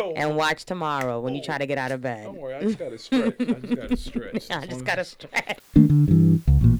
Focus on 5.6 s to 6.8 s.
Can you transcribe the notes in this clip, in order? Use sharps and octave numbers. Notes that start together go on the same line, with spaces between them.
D#3 A3 A#3 D4
D3
G2 E3
C#2
A1 A#2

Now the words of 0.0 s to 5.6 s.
And watch tomorrow when you try to get out of bed. don't worry. I just gotta stretch. I just gotta stretch. I just gotta stretch.